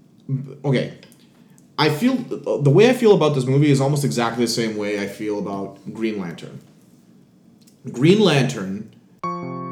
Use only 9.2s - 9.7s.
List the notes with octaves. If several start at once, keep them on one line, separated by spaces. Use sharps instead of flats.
F3 C#6
C3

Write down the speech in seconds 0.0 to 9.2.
okay. I feel the way I feel about this movie is almost exactly the same way I feel about Green Lantern. Green Lantern,